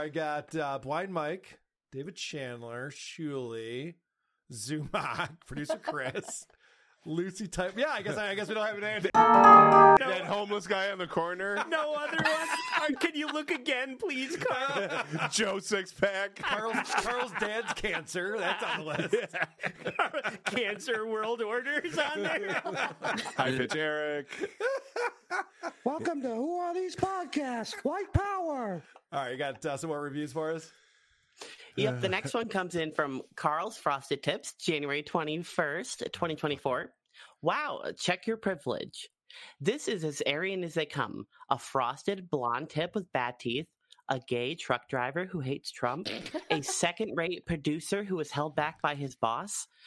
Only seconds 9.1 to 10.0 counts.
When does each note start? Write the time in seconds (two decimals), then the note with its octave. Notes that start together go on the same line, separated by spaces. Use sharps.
9.14 A#3 A4
9.34 G3
9.44 G#4
9.53 D#3
9.72 G4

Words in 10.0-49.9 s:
That- that homeless guy on the corner. No other ones. Uh, Can you look again, please, Carl? Joe six pack. Carl's, Carl's dad's cancer. That's on the list. Cancer World Orders on there. High pitch Eric. Welcome to Who Are These Podcasts? White Power. All right, you got uh, some more reviews for us? Yep, the next one comes in from Carl's Frosted Tips, January 21st, 2024. Wow, uh, check your privilege. This is as Aryan as they come. A frosted blonde tip with bad teeth, a gay truck driver who hates Trump, a second rate producer who is held back by his boss.